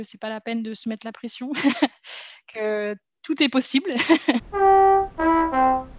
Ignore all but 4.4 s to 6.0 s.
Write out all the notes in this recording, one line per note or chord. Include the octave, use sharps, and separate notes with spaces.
G4
E4
C4